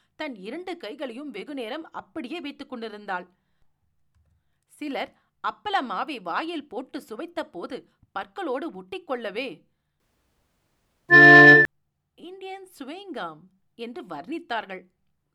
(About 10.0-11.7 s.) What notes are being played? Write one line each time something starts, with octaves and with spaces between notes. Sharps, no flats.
D3 F4 A6